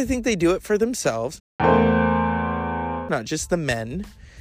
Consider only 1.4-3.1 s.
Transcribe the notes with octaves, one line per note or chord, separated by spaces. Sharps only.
E2 A3 A#3 C5